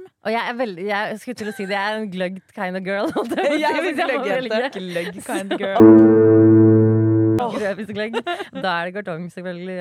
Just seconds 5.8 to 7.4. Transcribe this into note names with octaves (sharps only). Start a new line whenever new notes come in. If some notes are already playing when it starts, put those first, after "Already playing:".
Already playing: A2 A#3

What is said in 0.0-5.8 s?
Og jeg er veldig Jeg skulle til å si det, jeg er en gløgg kind of girl. jeg å er må gløggjente. Gløgg kind girl.